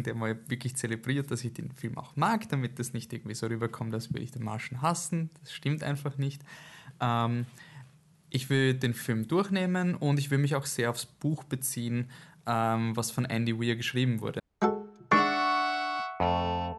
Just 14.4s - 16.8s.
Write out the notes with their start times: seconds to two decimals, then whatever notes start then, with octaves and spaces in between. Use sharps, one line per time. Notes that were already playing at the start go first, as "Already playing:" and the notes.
14.62 G#3 F#4 A4
15.12 D#3 G#3 D4 E5 F#5 C#6
16.20 F2 A3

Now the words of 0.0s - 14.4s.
der mal wirklich zelebriert, dass ich den Film auch mag, damit das nicht irgendwie so rüberkommt, als würde ich den Marschen hassen. Das stimmt einfach nicht. Ähm, ich will den Film durchnehmen und ich will mich auch sehr aufs Buch beziehen, ähm, was von Andy Weir geschrieben wurde.